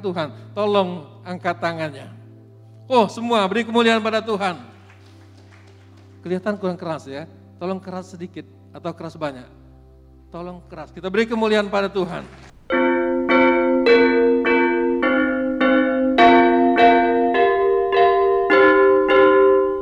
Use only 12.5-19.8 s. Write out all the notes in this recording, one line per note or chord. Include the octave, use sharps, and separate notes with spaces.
C4 F4 C5
C4 F4 C5
C4 F4 A#4
C4 F4 A#4
C4 D#4 C5
C4 D#4 C5
C4 F4 A#4 F5
C4 F4 A#4 F5
G4 A#4 F5
G4 A#4 F5
D#4 G4 C5
D#4 G4 C5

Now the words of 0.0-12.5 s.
Tuhan, tolong angkat tangannya. Oh semua beri kemuliaan pada Tuhan. Kelihatan kurang keras ya, tolong keras sedikit atau keras banyak? Tolong keras. Kita beri kemuliaan pada Tuhan.